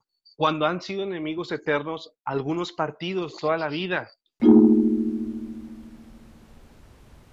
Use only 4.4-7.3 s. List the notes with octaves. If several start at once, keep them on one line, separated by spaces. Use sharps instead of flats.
A3 A#3 D#4 F4 G#4